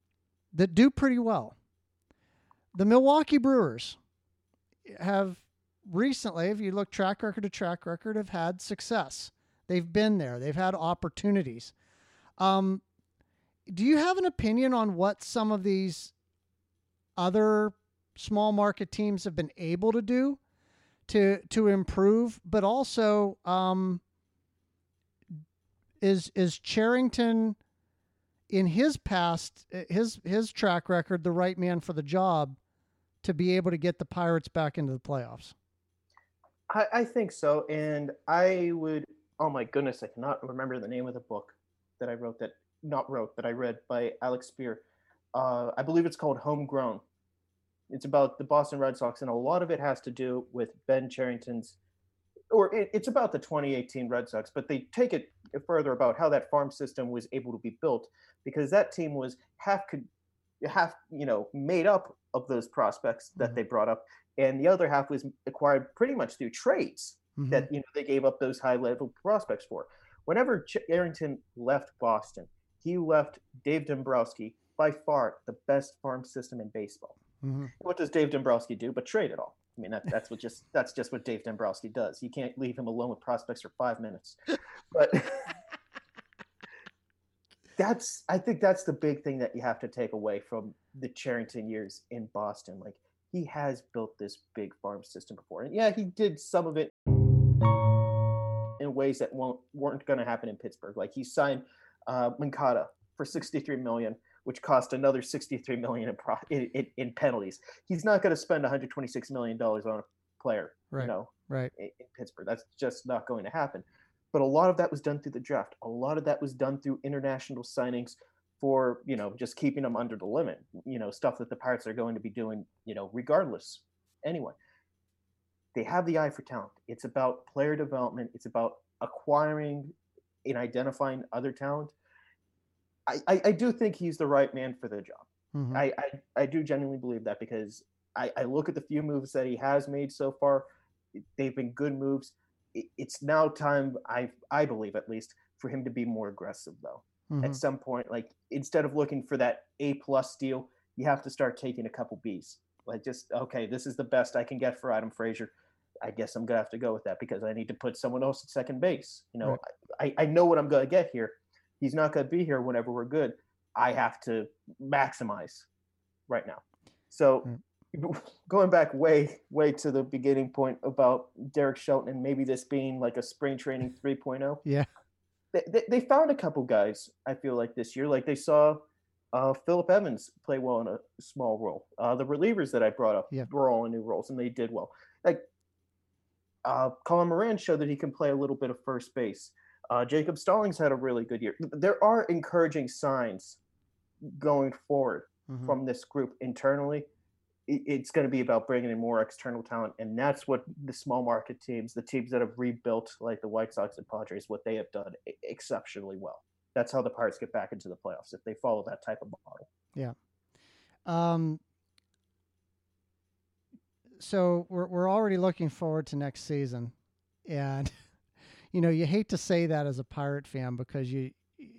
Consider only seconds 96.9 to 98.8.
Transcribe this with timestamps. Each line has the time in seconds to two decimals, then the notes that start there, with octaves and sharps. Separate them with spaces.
97.07 C#2 G#2 C3
97.61 A2 C#5 A#5 C#6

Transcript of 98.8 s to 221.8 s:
in ways that won't weren't going to happen in Pittsburgh. Like he signed uh, Moncada for sixty three million which cost another 63 million in, pro- in, in, in penalties. He's not going to spend 126 million dollars on a player, right. you know, right in, in Pittsburgh. That's just not going to happen. But a lot of that was done through the draft. A lot of that was done through international signings for, you know, just keeping them under the limit. You know, stuff that the Pirates are going to be doing, you know, regardless. Anyway, they have the eye for talent. It's about player development. It's about acquiring and identifying other talent I, I, I do think he's the right man for the job. Mhm. I, I, I do genuinely believe that because I, I look at the few moves that he has made so far. They've been good moves. It's now time, I I believe at least, for him to be more aggressive though. Mhm. At some point, like instead of looking for that A plus deal, you have to start taking a couple Bs. Like just okay, this is the best I can get for Adam Frazier. I guess I'm gonna have to go with that because I need to put someone else at second base. You know, I, I know what I'm gonna get here. He's not gonna be here whenever we're good. I have to maximize right now. So going back way, way to the beginning point about Derek Shelton and maybe this being like a spring training 3.0. Yeah. They, they, found a couple guys, I feel like this year. Like they saw uh, Philip Evans play well in a small role. Uh, the relievers that I brought up Yeah. were all in new roles and they did well. Like uh, Colin Moran showed that he can play a little bit of first base. Uh, Jacob Stallings had a really good year. There are encouraging signs going forward Mhm. from this group internally. It- It's going to be about bringing in more external talent, and that's what the small market teams, the teams that have rebuilt, like the White Sox and Padres, what they have done exceptionally well. That's how the Pirates get back into the playoffs if they follow that type of model. Yeah. Um, so we're we're already looking forward to next season, and you know you hate to say that as a pirate fan because you,